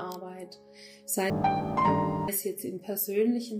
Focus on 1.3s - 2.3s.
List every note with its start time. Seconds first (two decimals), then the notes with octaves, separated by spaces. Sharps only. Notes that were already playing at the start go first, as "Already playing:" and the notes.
Already playing: A1 G2 D#3 A3 D4
1.44 G5
1.77 C6
1.84 A1 G2 D#3 A3 D4 A#5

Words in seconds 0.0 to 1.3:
Arbeit, sei